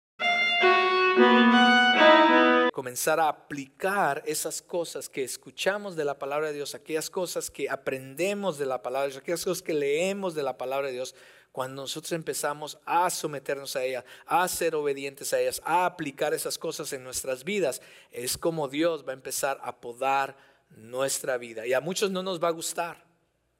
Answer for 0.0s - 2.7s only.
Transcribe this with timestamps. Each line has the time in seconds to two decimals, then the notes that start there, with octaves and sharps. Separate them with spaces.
0.21 F5
0.61 F#4
1.17 A#3 B3
1.52 F#5
1.96 D#4 E4
2.31 B3